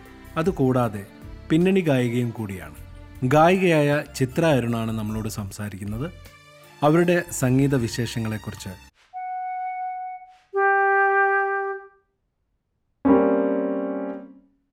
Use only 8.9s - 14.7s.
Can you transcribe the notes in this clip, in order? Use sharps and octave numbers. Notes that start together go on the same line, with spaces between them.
F#5
G4
G3 A#3 C4 C#4